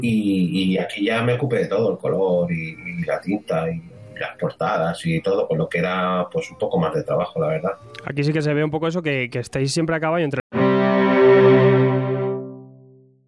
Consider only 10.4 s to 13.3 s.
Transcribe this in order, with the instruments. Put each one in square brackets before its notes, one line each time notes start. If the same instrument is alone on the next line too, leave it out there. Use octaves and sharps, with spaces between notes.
[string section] C3 G3